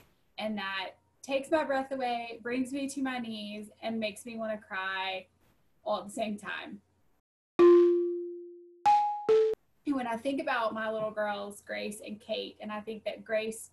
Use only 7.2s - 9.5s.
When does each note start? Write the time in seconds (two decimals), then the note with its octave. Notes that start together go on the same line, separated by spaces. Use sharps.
7.59 F4
8.86 G#5
9.29 A4